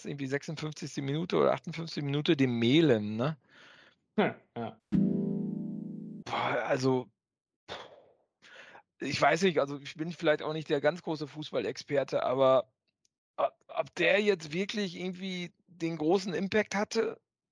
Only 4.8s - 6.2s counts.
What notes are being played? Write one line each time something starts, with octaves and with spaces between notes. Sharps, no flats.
E3 G3 A3 B3 D4 E4